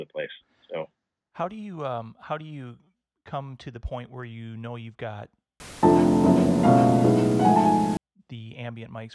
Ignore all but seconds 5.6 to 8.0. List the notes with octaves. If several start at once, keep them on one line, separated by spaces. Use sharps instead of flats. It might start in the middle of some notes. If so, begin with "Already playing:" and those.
F1 F2 D3 F3 A3 A5
F#1 F#2 C#3 F3 B3
C#2 B2 A3 C#4 F5
B1 A2 G#3 B3
F#5
G#2 F3 A3 G#5
A5
G#5